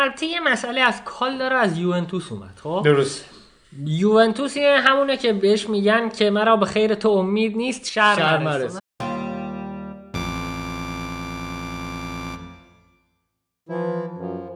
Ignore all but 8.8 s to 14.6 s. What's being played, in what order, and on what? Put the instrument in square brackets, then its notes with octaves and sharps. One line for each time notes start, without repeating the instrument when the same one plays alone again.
[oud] D#2 G3 F4
[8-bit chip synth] A1 F2 D6
[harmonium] E3 E4 [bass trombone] F3
[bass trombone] F#2 [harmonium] F3